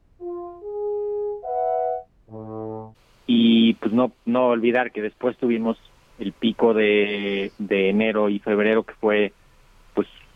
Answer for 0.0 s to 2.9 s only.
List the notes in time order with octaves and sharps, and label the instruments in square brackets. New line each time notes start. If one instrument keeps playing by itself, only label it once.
[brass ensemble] F4
G#4
B4 E5 F#5
A2